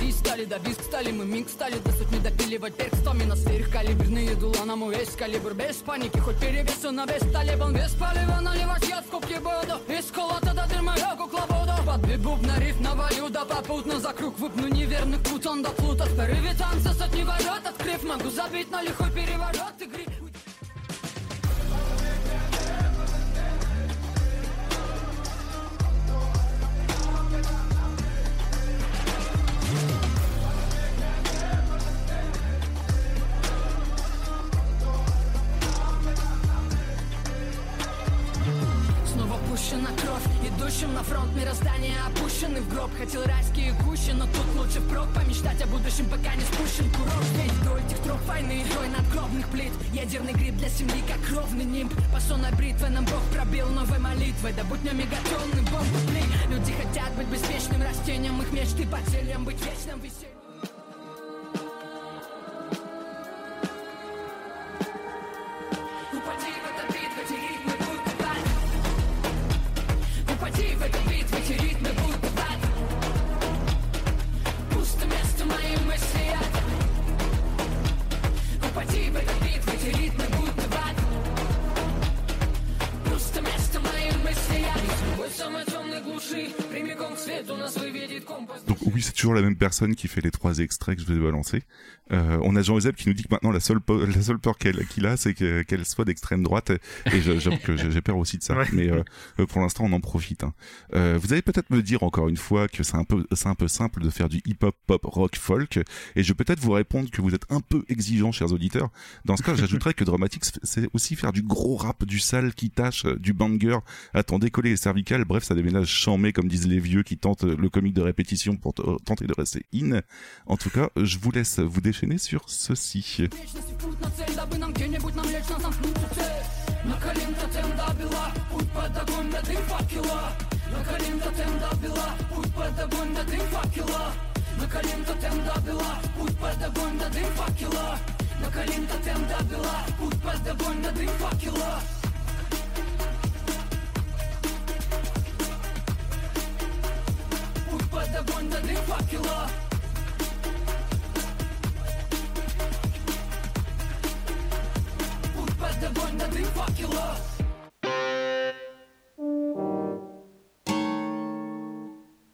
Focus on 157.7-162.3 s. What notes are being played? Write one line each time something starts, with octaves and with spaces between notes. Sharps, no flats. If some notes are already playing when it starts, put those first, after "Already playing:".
G4 C5
D4
G2 A#2 D#3 F#3 G3
D#3 A3 C#5